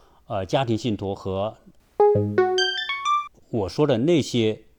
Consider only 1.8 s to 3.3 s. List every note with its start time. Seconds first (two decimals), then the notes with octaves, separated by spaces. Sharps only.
2.00 G#4
2.15 G#2
2.38 F#4
2.58 G6
2.77 A6
2.89 C#6
3.05 D6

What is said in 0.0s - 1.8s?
呃家庭信托和